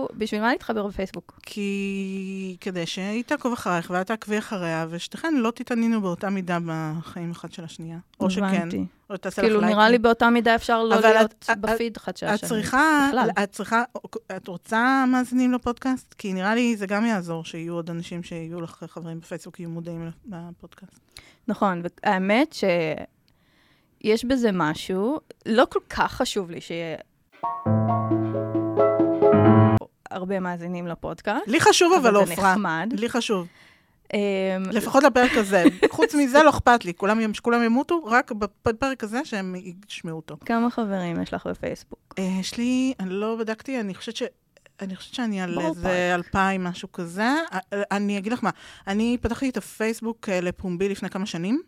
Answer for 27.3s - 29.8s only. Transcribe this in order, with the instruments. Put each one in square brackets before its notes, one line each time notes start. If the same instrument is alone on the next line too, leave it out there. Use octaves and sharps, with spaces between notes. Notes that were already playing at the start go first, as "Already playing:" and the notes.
[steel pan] F5 A#5 C#6
[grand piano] A2 [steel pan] C5
[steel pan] F5 A#5 C#6
E4
G#4 C#5 E5
E4
G#4 C#5 E5
E4
G#4 C#5 E5
[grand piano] G#2
[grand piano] A2 [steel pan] E4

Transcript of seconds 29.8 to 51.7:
הרבה מאזינים לפודקאסט. לי חשוב אבל, אבל זה עופרה. נחמד. לי חשוב. אמ, לפחות לפרק הזה. חוץ מזה לא אכפת לי, כולם- שכולם ימותו, רק בפרק הזה שהם ישמעו אותו. כמה חברים יש לך בפייסבוק? אה, יש לי, אני לא בדקתי, אני חושבת ש... אני חושבת שאני על איזה אלפיים, משהו כזה. אה, אני אגיד לך מה, אני פתחתי את הפייסבוק אה, לפומבי לפני כמה שנים.